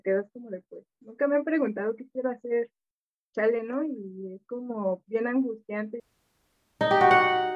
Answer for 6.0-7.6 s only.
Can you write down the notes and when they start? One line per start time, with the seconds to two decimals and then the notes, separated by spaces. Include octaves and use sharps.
6.81 D#4
6.91 G4
7.01 F#4
7.11 F#5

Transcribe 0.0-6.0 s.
quedas como de, pues, nunca me han preguntado qué quiero hacer, chale, ¿no? Y es como bien angustiante